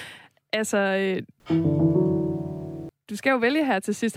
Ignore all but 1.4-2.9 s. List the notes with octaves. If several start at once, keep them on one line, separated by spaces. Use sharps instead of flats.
E3
D3
E3
F#3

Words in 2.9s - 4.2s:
du skal jo vælge her til sidst.